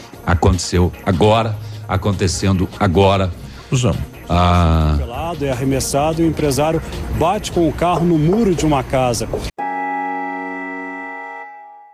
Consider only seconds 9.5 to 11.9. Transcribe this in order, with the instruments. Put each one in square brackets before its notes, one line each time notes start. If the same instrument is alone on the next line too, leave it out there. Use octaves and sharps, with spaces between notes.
[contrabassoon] F#2 [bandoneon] G4 A#4 E5 [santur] G#5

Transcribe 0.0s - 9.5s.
Aconteceu agora, acontecendo agora. Ah, atropelado, é arremessado e o empresário bate com o carro no muro de uma casa.